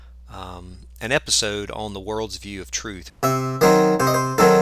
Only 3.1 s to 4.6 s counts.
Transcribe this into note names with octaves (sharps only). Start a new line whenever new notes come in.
C3 E5
D#3 F#3 C4 D#4 D#5
C3 C5
D#5
C5
D#3 F#3 C4 D#4 A4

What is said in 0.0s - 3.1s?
um, an episode on the world's view of truth.